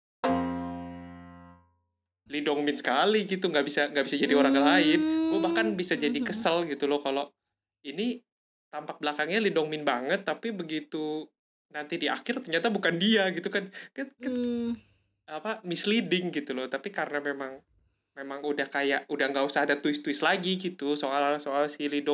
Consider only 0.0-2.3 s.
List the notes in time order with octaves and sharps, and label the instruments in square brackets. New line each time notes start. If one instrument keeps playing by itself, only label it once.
[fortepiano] F2 C4 [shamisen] G#3 A#3 C5